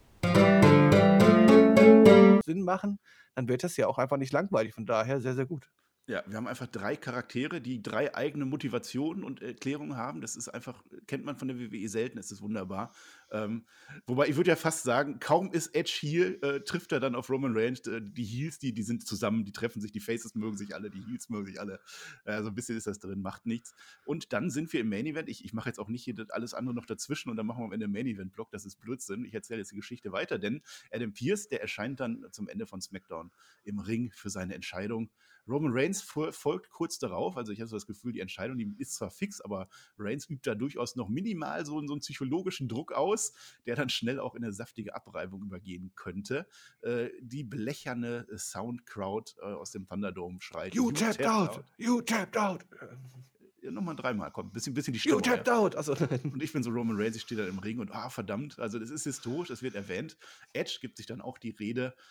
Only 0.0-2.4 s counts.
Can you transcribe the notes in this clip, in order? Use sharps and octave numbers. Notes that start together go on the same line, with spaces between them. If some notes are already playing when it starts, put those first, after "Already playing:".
F3
E3 G3
D3 F3
E3 G3
F3 A3
A3 C#4
A3 C#4
G3 A#3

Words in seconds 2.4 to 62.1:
Sinn machen, dann wird das ja auch einfach nicht langweilig. Von daher sehr, sehr gut. Ja, wir haben einfach drei Charaktere, die drei eigene Motivationen und Erklärungen haben. Das ist einfach, kennt man von der WWE selten, es ist wunderbar. Ähm, wobei ich würde ja fast sagen, kaum ist Edge hier, äh, trifft er dann auf Roman Reigns. Äh, die Heels, die, die sind zusammen, die treffen sich, die Faces mögen sich alle, die Heels mögen sich alle. Äh, so ein bisschen ist das drin, macht nichts. Und dann sind wir im Main Event. Ich, ich mache jetzt auch nicht hier alles andere noch dazwischen und dann machen wir am Ende Main Event Block. Das ist Blödsinn. Ich erzähle jetzt die Geschichte weiter, denn Adam Pierce, der erscheint dann zum Ende von SmackDown im Ring für seine Entscheidung. Roman Reigns Reigns folgt kurz darauf. Also ich habe so das Gefühl, die Entscheidung, die ist zwar fix, aber Reigns übt da durchaus noch minimal so, so einen psychologischen Druck aus, der dann schnell auch in eine saftige Abreibung übergehen könnte. Äh, die blecherne Soundcrowd äh, aus dem Thunderdome schreit. You, you tapped, out! You tapped out! Ja, nochmal dreimal, komm, bisschen, bisschen die Stimme. You tapped out! Also, und ich bin so Roman Reigns, ich stehe da im Ring und, ah, verdammt, also das ist historisch, das wird erwähnt. Edge gibt sich dann auch die Rede,